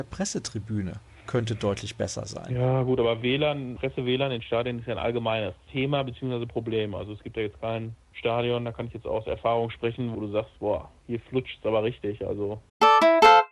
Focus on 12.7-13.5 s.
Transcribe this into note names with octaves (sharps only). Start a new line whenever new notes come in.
A4 D5
E4
A4 C5 F5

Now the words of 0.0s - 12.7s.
Pressetribüne könnte deutlich besser sein. Ja, gut, aber WLAN, Presse-WLAN in Stadien ist ja ein allgemeines Thema bzw. Problem. Also es gibt ja jetzt kein Stadion, da kann ich jetzt aus Erfahrung sprechen, wo du sagst, boah, hier flutscht es aber richtig. Also